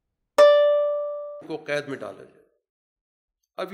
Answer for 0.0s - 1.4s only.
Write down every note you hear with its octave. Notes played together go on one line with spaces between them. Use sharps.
D5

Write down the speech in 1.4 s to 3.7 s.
کو قید میں ڈالا جائے۔ اب